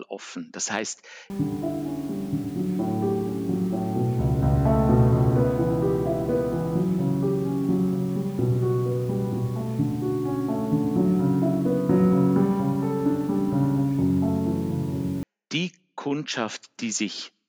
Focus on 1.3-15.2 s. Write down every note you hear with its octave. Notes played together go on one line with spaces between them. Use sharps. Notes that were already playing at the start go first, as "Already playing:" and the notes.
Already playing: G3
D3
E4
C#4
G3
D3
F#3
A2
G4
C#4
F#3
A2
B2
C#2
C#2
A3
B2
C#2
B3
E3
G4
E4
B3
E3
F#3
C#3
G4
C#4
F#3
C#3
G3
B2
F#4
B3
G3
B2
A3
D3
F#4
C#4
A3
D3
F#3
C#3
E4
B3
F#3
C#3
G3
C#3
A4
D4
G3
C#3
C#3
F#2
A3
E3
C#3
F#2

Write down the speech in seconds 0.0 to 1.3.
offen. Das heißt,